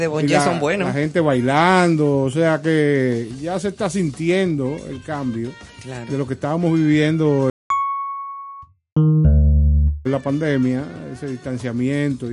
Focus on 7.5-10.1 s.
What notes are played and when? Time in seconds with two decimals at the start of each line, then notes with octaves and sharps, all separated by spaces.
7.70 C#6
8.97 D#3
9.25 D2